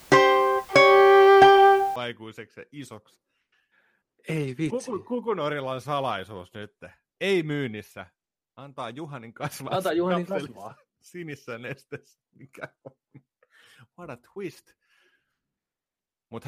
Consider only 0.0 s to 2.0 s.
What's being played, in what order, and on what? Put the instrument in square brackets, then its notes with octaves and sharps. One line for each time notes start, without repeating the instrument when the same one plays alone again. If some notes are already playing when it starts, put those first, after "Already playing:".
[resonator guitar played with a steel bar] G4 C5
[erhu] G4 [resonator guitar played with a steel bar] C#5
[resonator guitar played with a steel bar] G5